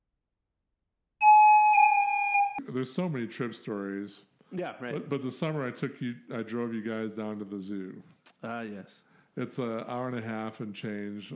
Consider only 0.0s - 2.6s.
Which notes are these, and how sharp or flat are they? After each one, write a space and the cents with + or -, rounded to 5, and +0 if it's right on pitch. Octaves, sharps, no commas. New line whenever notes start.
G#5 +35
G#5 -45